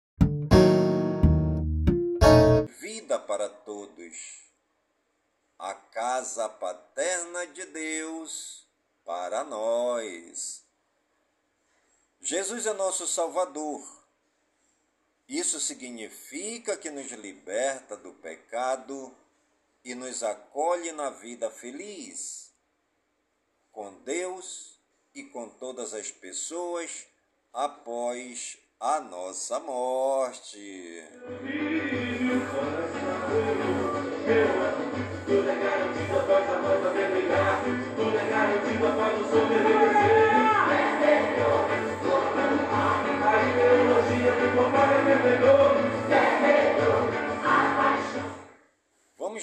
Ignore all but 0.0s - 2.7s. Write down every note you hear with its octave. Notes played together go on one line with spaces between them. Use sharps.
D3
A2 D#3 F#3 A#3 D#4
D#2
F4
E1 A#1 A3 C#4 D#4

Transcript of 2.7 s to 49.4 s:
vida para todos a casa paterna de Deus para nós. Jesus é nosso Salvador. Isso significa que nos liberta do pecado e nos acolhe na vida feliz, com Deus e com todas as pessoas após a nossa morte. Vamos